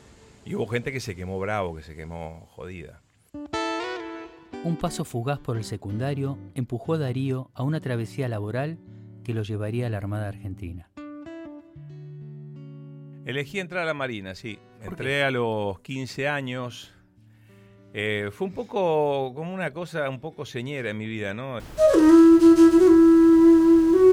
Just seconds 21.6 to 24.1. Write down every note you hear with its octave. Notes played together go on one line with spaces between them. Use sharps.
D#5
C#5
E4
D#4
E4
E4
E4
E4
F#4
E4
F#4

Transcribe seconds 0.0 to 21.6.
Y hubo gente que se quemó bravo, que se quemó jodida. Un paso fugaz por el secundario empujó a Darío a una travesía laboral que lo llevaría a la Armada Argentina. Elegí entrar a la Marina, sí. Entré a los 15 años. Eh, fue un poco como una cosa un poco señera en mi vida, ¿no?